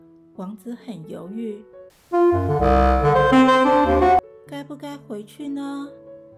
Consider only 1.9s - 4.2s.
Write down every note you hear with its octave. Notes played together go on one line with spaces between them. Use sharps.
F4
F#2
D3
C2
D3
C5
C4
C5
D4
D#2
F#4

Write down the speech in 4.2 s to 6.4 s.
该不该回去呢？